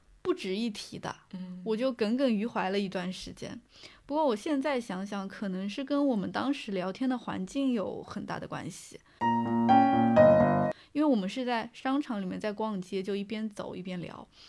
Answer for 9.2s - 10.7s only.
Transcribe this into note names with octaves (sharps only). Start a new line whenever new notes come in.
A#2 A#5
A#2
C#4 G5
A#2
G1 D#5
G1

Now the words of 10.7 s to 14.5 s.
因为我们是在商场里面在逛街，就一边走一边聊，